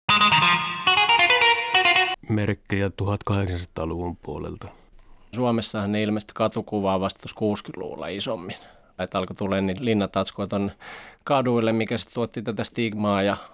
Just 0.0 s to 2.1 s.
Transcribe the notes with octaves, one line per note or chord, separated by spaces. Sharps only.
G#3
G#3
D#3
F3
F#4
G#4
A#4
F4
B4
A#4
F#4
F4
F#4